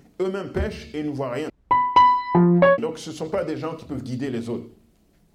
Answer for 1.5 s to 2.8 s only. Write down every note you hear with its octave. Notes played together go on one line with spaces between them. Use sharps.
B5
B5
F3
C#5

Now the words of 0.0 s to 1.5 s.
eux-mêmes pêchent et ne voient rien.